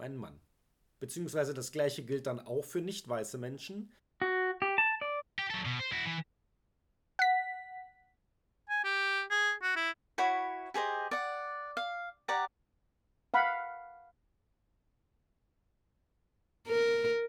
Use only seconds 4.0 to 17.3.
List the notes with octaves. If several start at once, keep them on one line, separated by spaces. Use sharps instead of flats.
F#4
G4
A5
D5
G4
F#3 A4
B2
C5
E4 F#4
E3
F#5 B6
G#5
G4
G#4
F#4
E4
E4 F#4 C#5 B5
G4 G#4 C5 D#5
D5 F#5
F5
G4 D5 F#5 A#5
F5 F#5 B5
A#4